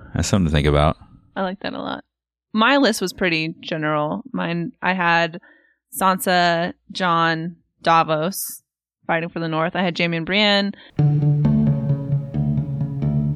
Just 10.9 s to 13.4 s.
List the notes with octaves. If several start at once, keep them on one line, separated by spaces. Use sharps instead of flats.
D3
D3
D2 A3
C#3
C#3
C#3
D2
C#3
C#3
D2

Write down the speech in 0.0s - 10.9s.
That's something to think about. I like that a lot. My list was pretty general. Mine, I had Sansa, Jon, Davos fighting for the North. I had Jaime and Brienne,